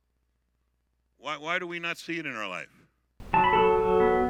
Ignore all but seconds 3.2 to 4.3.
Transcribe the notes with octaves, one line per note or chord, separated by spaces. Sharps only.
F#3 A5
B5
F#3 A4 A5
F#3
B3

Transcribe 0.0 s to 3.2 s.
Why, why do we not see it in our life?